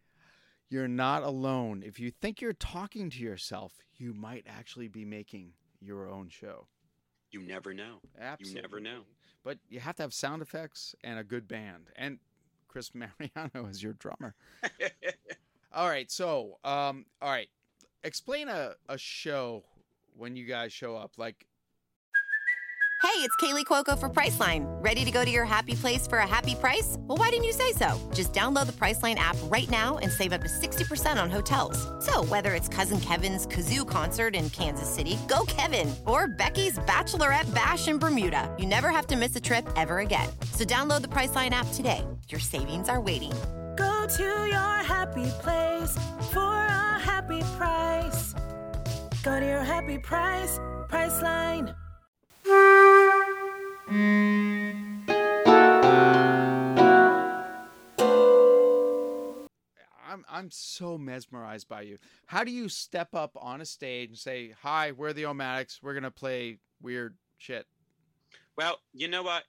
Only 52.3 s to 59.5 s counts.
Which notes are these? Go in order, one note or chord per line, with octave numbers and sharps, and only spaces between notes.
G4
G#3
G#4 D#5
A#3 E4 F#4 A4
C3 F#4
C6
F#3 A#3 E4 F#4
A3 B3 D4 B4 C5 F5